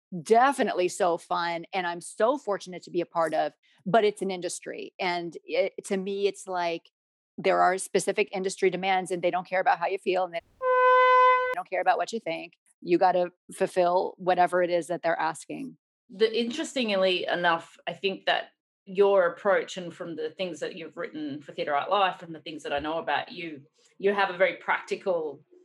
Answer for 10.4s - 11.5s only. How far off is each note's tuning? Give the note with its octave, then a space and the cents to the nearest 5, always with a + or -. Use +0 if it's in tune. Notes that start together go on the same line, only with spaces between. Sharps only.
B4 +40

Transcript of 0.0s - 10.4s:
definitely so fun and I'm so fortunate to be a part of, but it's an industry. And it, to me, it's like there are specific industry demands and they don't care about how you feel and they